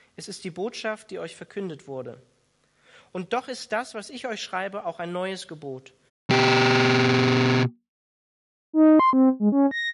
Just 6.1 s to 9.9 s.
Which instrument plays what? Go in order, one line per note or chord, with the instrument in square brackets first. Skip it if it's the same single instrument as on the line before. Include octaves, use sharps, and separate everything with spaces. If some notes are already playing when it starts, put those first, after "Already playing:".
[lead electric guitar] B2 G4
[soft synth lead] D#4
C6
C4
G#3
C#4
A#6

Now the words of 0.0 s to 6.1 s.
es ist die Botschaft, die euch verkündet wurde. Und doch ist das, was ich euch schreibe, auch ein neues Gebot.